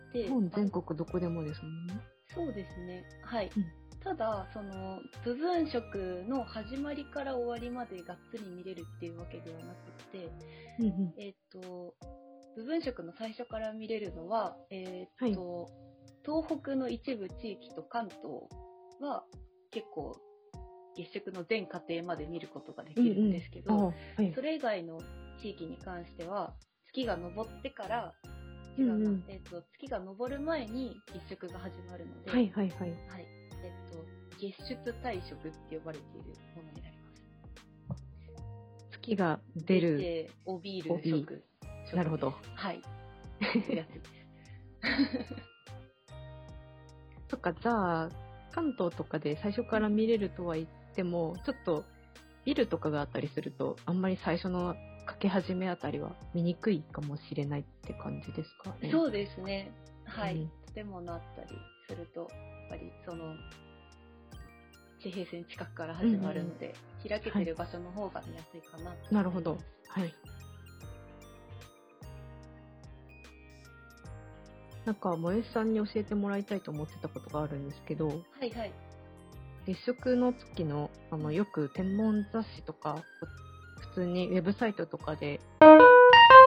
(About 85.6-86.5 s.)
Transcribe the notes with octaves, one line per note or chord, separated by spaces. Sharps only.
D#4
B4
A#5
C5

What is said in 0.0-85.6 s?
で、日本全国どこでもですもんね。そうですね。はい。うんただ、その、部分食の始まりから終わりまでがっつり見れるっていうわけではなくて、うんうん。えっ、と、部分食の最初から見れるのは、えっ、と、東北の一部地域と関東は結構月食の全過程まで見ることができるんですけど、あはい。それ以外の地域に関しては、月が昇ってから、違うな、うんうん。えっ、と、月が昇る前に月食が始まるので、はいはいはい。はい。えっ、と、月出退食って呼ばれているものになります。月が出る。で、おビール食。食なるほど。はい。やつです。そっか、じゃあ、関東とかで最初から見れるとは言っても、ちょっとビルとかがあったりすると、あんまり最初のかけ始めあたりは見にくいかもしれないって感じですかね。そうですね。はい。うん建物あったりすると、ぱりその、地平線近くから始まるので、開けてる場所の方が見やすいかなと、なるほど。はい。なんか、萌えさんに教えてもらいたいと思ってたことがあるんですけど、はいはい。月食の時の、あの、よく天文雑誌とか、普通にウェブサイトとかで